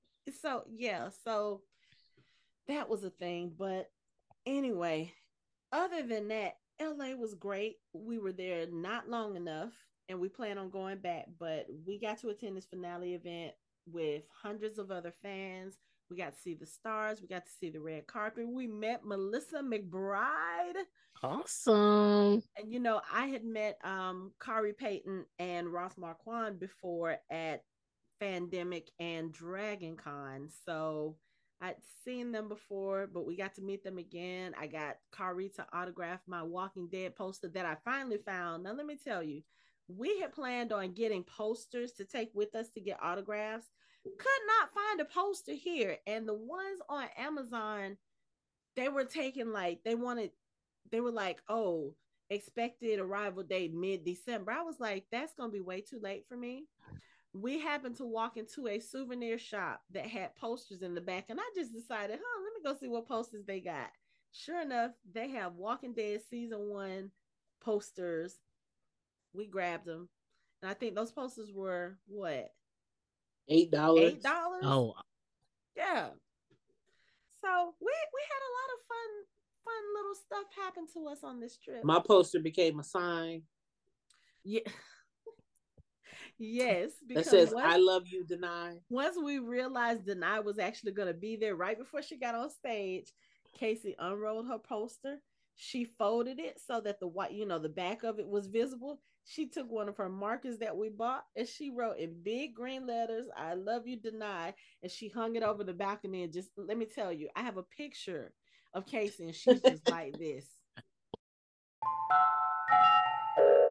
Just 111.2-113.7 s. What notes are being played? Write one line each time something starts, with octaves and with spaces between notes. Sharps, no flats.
A5 C6
F#5 A5 E6 F#6
F#5 G#5 E6 A#6
E6 F7
A5
G#4 A#4 B4 C#5 D#5 F5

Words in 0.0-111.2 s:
So yeah, so that was a thing. But anyway, other than that, LA was great. We were there not long enough, and we plan on going back. But we got to attend this finale event with hundreds of other fans. We got to see the stars. We got to see the red carpet. We met Melissa McBride. Awesome. And you know, I had met um Khary Payton and Ross Marquand before at Fandemic and Dragon Con. So I'd seen them before, but we got to meet them again. I got Khary to autograph my Walking Dead poster that I finally found. Now, let me tell you, we had planned on getting posters to take with us to get autographs. Could not find a poster here. And the ones on Amazon, they were taking like, they wanted, they were like, oh, expected arrival date mid December. I was like, that's to be way too late for me we happened to walk into a souvenir shop that had posters in the back, and I just decided, huh, let me go see what posters they got. Sure enough, they have Walking Dead season one posters. We grabbed them, and I think those posters were what eight dollars. Eight dollars. Oh, yeah. So we we had a lot of fun fun little stuff happen to us on this trip. My poster became a sign. Yeah. yes, because that says once, "I love you, Danai." Once we realized Danai was actually going to be there right before she got on stage, Casey unrolled her poster. She folded it so that the white, you know, the back of it was visible. She took one of her markers that we bought and she wrote in big green letters, I love you, Danai. And she hung it over the balcony. And just let me tell you, I have a picture of Casey and she's just like this.